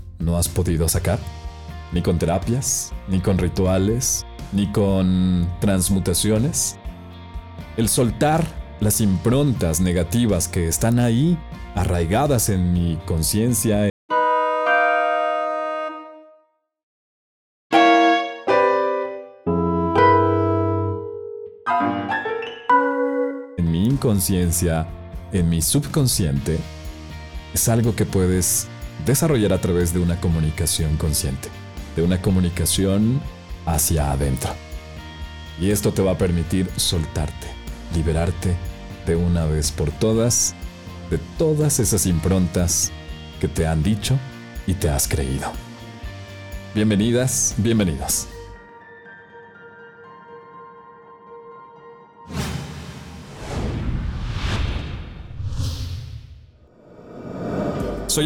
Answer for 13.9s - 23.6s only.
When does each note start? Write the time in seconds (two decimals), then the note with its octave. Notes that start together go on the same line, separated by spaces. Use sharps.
14.10 D#4 B4
14.66 F5 D6 G6
17.73 A#3 E4 C#5 F5 G5 C#6
18.47 C4 G4 B4 D5
19.47 F2 E4 G#4
19.95 G2 G#4 A#4 B4 G5
21.66 F5 A5 B5 D#6 G6
21.80 G2 A#2
22.09 G5 A5 G#6 A6
22.25 A4 A#4
22.42 E7 F#7
22.70 C#4 B4 B5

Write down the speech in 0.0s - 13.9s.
no has podido sacar? Ni con terapias, ni con rituales, ni con transmutaciones. El soltar las improntas negativas que están ahí, arraigadas en mi conciencia,